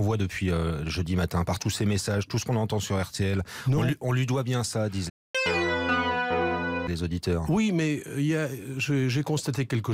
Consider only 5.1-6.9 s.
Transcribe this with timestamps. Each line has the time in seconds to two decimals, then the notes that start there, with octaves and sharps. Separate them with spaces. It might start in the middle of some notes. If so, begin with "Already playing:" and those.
5.34 C5
5.46 F2 B4
5.89 B3
6.30 F2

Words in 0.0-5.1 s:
voit depuis jeudi matin par tous ces messages, tout ce qu'on entend sur RTL, on lui, on lui, doit bien ça, disent